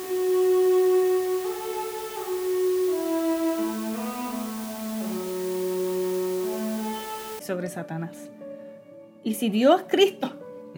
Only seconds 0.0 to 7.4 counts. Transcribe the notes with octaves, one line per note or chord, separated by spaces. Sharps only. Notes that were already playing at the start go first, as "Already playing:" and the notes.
Already playing: F#4
A4
F#4
E4
A3
B3
A3
A3
F#3
A3
A4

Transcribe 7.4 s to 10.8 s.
sobre Satanás. Y si Dios, Cristo,